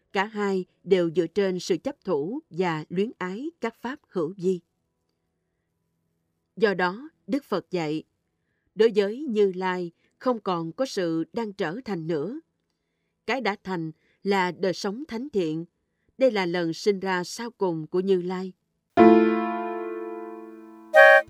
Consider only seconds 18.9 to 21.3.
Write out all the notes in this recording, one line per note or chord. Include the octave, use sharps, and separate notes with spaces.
A3 E4 F4
C#5 D#5 G5